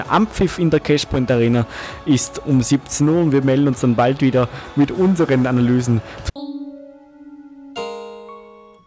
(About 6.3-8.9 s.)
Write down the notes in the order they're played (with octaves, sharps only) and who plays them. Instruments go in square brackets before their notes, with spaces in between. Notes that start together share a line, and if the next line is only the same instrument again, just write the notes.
[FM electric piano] C#4 D4
[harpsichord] G#3 A#4 F5
[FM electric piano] C#6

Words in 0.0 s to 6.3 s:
Ampfiff in der Cashpoint Arena ist um 17 Uhr und wir melden uns dann bald wieder mit unseren Analysen zu